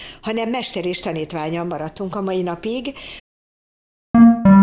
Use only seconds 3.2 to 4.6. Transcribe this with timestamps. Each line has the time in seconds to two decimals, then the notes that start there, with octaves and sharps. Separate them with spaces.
4.14 A#3
4.45 G3